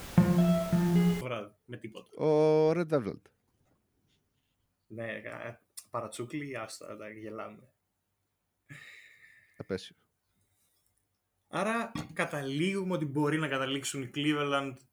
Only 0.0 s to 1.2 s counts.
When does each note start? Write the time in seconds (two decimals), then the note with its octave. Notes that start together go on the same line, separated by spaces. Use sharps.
0.18 F3
0.38 E5
0.72 F3
0.96 G#4